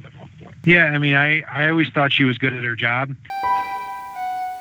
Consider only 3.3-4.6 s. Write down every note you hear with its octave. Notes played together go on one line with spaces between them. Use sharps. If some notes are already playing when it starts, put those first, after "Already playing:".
Already playing: G5
B5
F#5